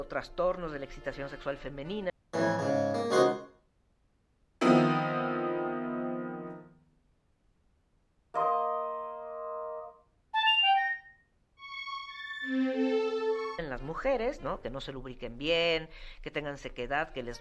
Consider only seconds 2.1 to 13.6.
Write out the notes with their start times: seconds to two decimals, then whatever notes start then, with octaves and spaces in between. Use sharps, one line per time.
2.34 F2 A2 E3
2.59 G#2 C#3
2.94 A#3
3.11 C#2 D#4 F#4 A#4 C5 C6
4.61 D#3 F3 B3 C4 E4
8.34 A#3 D#5 C6 D#6
10.34 A5
10.46 F7
10.62 G5
10.76 A#6
11.56 C#6
12.06 A6
12.41 C4
12.71 A4
13.26 C#6